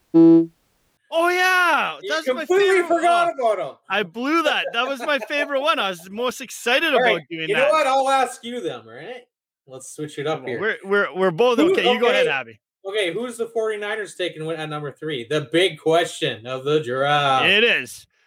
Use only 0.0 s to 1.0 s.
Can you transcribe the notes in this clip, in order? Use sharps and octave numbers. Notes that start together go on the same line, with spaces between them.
E3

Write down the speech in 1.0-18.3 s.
Oh yeah, that's my completely favorite forgot one. about them. I blew that. That was my favorite one. I was most excited All about right, doing you that. know what? I'll ask you them. Right? let's switch it up here. We're we're we're both Who- okay. You go ahead. Habby. Okay, who's the 49ers taking at number three? The big question of the draft. It is.